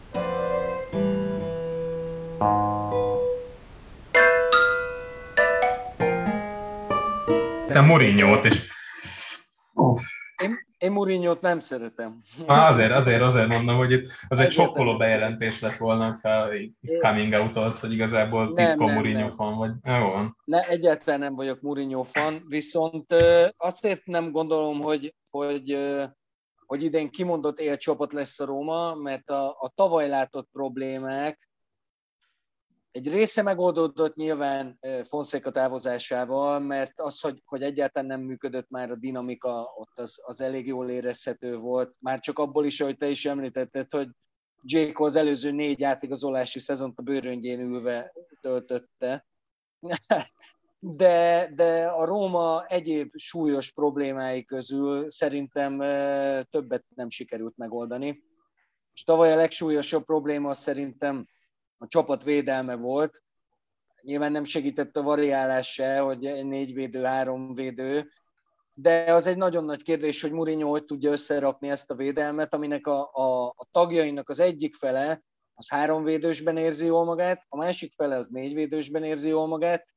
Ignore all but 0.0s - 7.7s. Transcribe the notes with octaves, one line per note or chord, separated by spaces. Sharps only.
F2 B4 C5 D5 F#5
A2 E3 G3
E3
G#2
B4
B4 E5 C#6 G6 A6 C7
D#6 F6
B4 D5 E5 A6
F#5
F3 A#4 G5
G#3
D5
E4 A#4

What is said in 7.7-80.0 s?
Itt a Mourinho-t is. Én, én Mourinho-t nem szeretem. Há, azért, azért, azért mondom, hogy itt az egy sokkoló bejelentés lett volna, ha itt coming out az, hogy igazából titkon Mourinho fan vagy. Jó van. Ne, egyáltalán nem vagyok Mourinho fan, viszont azért nem gondolom, hogy, hogy, hogy idén kimondott élcsapat lesz a Róma, mert a, a tavaly látott problémák egy része megoldódott nyilván Fonseca távozásával, mert az, hogy, hogy egyáltalán nem működött már a dinamika, ott az, az elég jól érezhető volt. Már csak abból is, hogy te is említetted, hogy Jake az előző négy átigazolási szezont a bőröngyén ülve töltötte. De, de a Róma egyéb súlyos problémái közül szerintem többet nem sikerült megoldani. És tavaly a legsúlyosabb probléma szerintem a csapat védelme volt. Nyilván nem segített a variálás se, hogy négy védő, három védő, de az egy nagyon nagy kérdés, hogy Mourinho hogy tudja összerakni ezt a védelmet, aminek a, a, a tagjainak az egyik fele az három védősben érzi jól magát, a másik fele az négy védősben érzi jól magát,